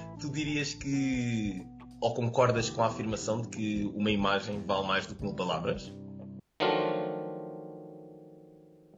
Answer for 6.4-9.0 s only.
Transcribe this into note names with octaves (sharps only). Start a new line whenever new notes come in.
D#3 F3 F#3 A3 D4 F4